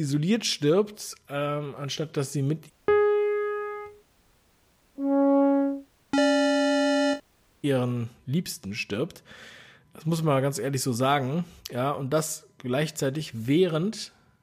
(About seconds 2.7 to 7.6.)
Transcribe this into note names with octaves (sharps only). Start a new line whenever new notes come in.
G#4
C#4
C#4 D5